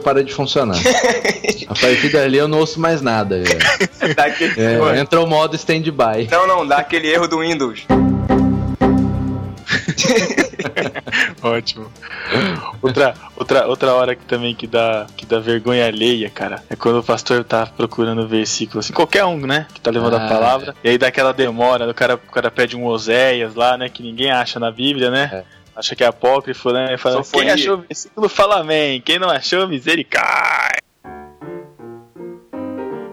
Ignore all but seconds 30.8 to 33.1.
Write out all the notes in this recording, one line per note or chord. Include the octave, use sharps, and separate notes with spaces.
D2
D3 F3
A#2
F3 A#3
G2 C4 D#4
G4 A#4
D3 G3 A#3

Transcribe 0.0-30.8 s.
para de funcionar. a partir dali eu não ouço mais nada. é, entra o modo stand-by. Não, não, dá aquele erro do Windows. Ótimo. Outra, outra, outra hora que também que dá, que dá vergonha alheia, cara, é quando o pastor tá procurando o versículo, assim, qualquer um, né, que tá levando ah, a palavra, é. e aí dá aquela demora, o cara, o cara pede um Oséias lá, né, que ninguém acha na Bíblia, né? Acha que é apócrifo, né? Fala, quem achou o versículo fala amém, quem não achou, misericórdia.